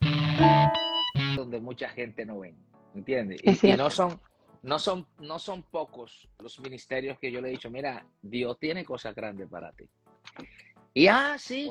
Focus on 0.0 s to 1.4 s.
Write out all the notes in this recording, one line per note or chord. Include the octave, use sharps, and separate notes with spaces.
D#3 D4
D2 D3 D#4 E4 A5
B5
C#3 C#4